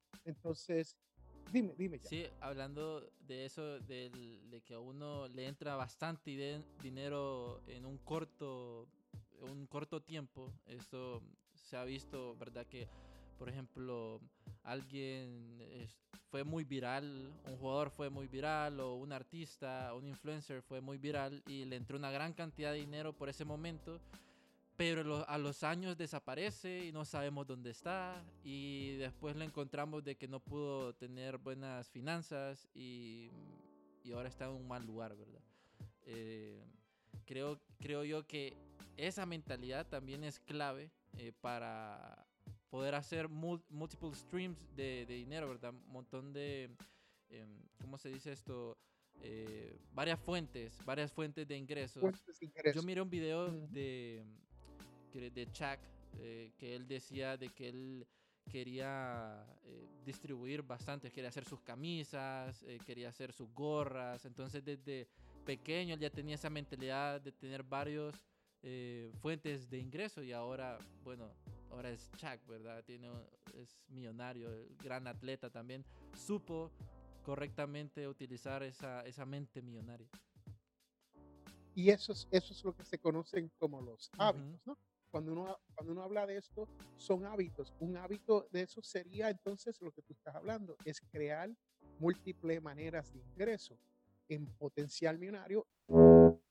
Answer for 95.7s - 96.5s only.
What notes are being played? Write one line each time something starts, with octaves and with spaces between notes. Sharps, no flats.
E2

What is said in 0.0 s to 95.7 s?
Entonces, dime, dime ya. sí, hablando de eso, del- de que a uno le entra bastante dinero en un corto, un corto tiempo, eso se ha visto, ¿verdad? Que, por ejemplo, alguien es- fue muy viral, un jugador fue muy viral, o un artista, un influencer fue muy viral y le entró una gran cantidad de dinero por ese momento. Pero a los años desaparece y no sabemos dónde está y después lo encontramos de que no pudo tener buenas finanzas y, y ahora está en un mal lugar, ¿verdad? Eh, creo, creo yo que esa mentalidad también es clave eh, para poder hacer mul- multiple streams de, de dinero, ¿verdad? Un montón de, em, ¿cómo se dice esto? Eh, varias fuentes, varias fuentes de ingresos. Fuentes de ingresos. Yo miré un video Ujú. de, que- de Chuck eh, que él decía de que él quería eh, distribuir bastante, quería hacer sus camisas, eh, quería hacer sus gorras, entonces desde pequeño él ya tenía esa mentalidad de tener varios fuentes de ingreso y ahora, bueno, ahora es Chuck, ¿verdad? Tiene, es millonario, gran atleta también, supo correctamente utilizar esa, esa mente millonaria. Y eso es, eso es lo que se conocen como los hábitos, ¿no? Cuando uno, cuando uno habla de esto, son hábitos. Un hábito de eso sería entonces lo que tú estás hablando, es crear múltiples maneras de ingreso en potencial millonario.